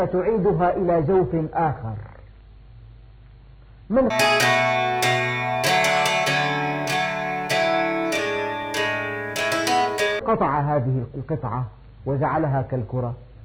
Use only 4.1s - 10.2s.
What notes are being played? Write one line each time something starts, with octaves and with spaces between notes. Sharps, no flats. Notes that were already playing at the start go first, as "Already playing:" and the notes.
Already playing: B2 A3
G#4
B2 A3 F#4
B2 A3
D3 F#3 A3 E4
D4
A3
D3 F#3 A3 C#4
D3 F#3 A3
D3 F#3 A3 E4
A2 G#3 D4
A2 G#3
A2 G#3 E4
E4
B3
A2 G#3